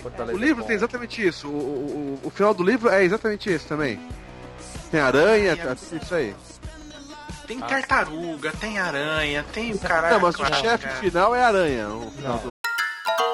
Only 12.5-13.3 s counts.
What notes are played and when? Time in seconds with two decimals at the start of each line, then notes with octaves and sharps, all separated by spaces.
12.64 A#5 F6 A#6 B6
12.78 E6 F#6 G#6 A6 C7 F#7
13.05 E5 A5 B5 F6
13.18 A#4 F#5 B5 C#6 D#6 G6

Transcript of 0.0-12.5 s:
Fortaleza O livro é tem exatamente isso. O, o, o- final do livro é exatamente isso também. Tem aranha, tudo isso aí. Tem tartaruga, tem aranha, tem o caralho. Não, mas o chefe final é aranha. O Não, final do...